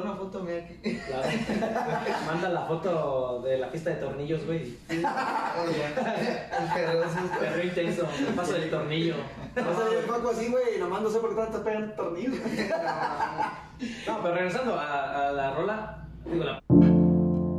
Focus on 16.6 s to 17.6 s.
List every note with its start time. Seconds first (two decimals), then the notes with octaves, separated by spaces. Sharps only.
16.70 F2 D3 F3 A3